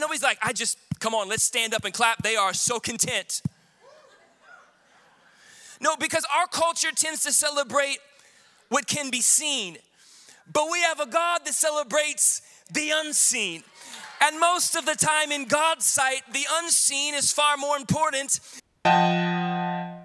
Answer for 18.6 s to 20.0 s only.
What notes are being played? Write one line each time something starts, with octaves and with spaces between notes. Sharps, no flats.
F3 D#5 F#5 G5 A5